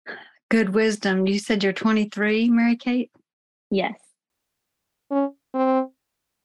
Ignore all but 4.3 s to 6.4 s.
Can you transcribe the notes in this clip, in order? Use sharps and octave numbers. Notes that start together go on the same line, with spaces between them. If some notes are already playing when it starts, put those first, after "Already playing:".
C#4
C4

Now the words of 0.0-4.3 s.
Good wisdom. You said you're 23, Mary Kate? Yes.